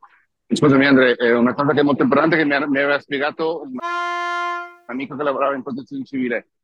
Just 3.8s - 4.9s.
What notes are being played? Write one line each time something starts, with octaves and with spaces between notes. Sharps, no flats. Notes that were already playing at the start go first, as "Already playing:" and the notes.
F4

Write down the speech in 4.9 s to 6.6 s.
amico che lavorava in protezione civile.